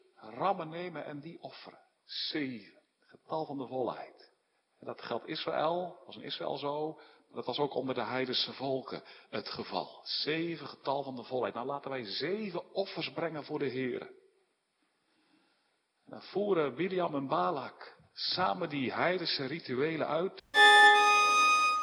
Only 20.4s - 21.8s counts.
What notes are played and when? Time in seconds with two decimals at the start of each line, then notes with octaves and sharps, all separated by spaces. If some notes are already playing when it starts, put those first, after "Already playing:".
20.56 G#4 A6
20.97 D#6